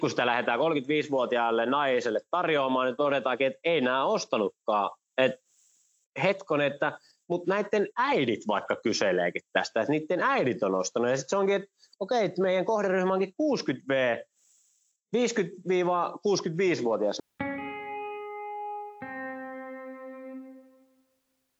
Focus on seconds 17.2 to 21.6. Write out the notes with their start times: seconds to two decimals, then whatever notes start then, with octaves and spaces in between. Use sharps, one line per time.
17.41 C#4
17.58 G#4
19.02 C4